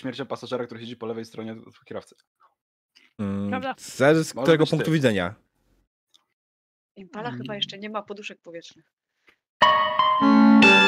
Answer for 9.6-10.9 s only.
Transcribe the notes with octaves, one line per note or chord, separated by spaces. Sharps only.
D#5 B5 C#6
C6
A3 C#4
G3 B4 G#5 A5 F6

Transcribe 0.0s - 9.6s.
śmiercią pasażera, który siedzi po lewej stronie od kierowcy. Mm, Prawda. Zależy z Może którego punktu ty. widzenia. Impala Mm. chyba jeszcze nie ma poduszek powietrznych.